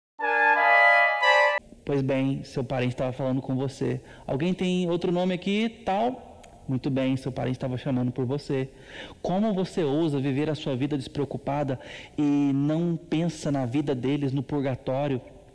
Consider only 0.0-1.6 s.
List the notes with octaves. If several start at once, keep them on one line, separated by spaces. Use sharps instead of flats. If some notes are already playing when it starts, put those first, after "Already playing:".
D4 A#4 G#5 A5
D5 D#5 F5 G#5 B5
C5 D5 G#5 A5 B5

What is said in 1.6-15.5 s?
Pois bem, seu parente estava falando com você. Alguém tem outro nome aqui, tal? Muito bem, seu parente estava chamando por você. Como você ousa viver a sua vida despreocupada e não pensa na vida deles no purgatório